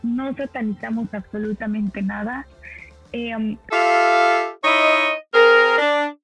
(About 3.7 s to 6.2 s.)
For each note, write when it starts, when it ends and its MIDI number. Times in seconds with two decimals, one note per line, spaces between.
3.71 4.49 65
3.71 4.49 67
3.71 4.49 69
3.71 4.49 76
3.71 4.49 77
4.64 5.12 63
4.64 5.12 64
4.64 5.12 73
4.64 5.12 75
5.33 5.76 60
5.33 5.76 68
5.33 5.76 70
5.78 6.05 62